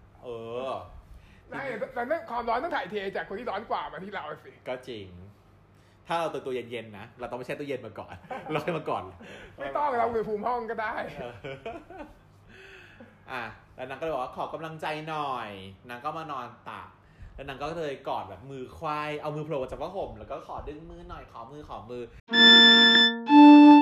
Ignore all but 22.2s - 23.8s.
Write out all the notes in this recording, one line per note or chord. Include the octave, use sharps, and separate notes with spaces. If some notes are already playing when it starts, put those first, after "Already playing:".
A#3 A6
D4 A5